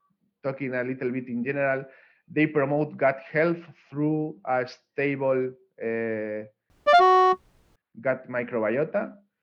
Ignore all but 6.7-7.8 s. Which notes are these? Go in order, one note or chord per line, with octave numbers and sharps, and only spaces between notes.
D5
F5
F#4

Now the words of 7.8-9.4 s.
gut microbiota.